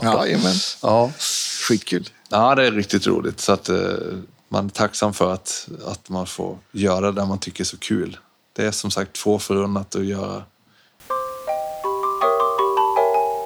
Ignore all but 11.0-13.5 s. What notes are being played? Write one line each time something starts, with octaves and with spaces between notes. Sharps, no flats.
C5 C6 D6
D#5 G5
G4 B5 C#6
C6 D6
A#4 C#5 E5 G5 C#6 D#6
C6 D6
G4 B5 C#6
A5 B5
A#4 C#5 E5 G5 G#5
G#5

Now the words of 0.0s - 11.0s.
Ja, jajamän. Ja. Skitkul. Ja, det är riktigt roligt. Så att eh, man är tacksam för att, att man får göra det man tycker är så kul. Det är som sagt få förunnat att göra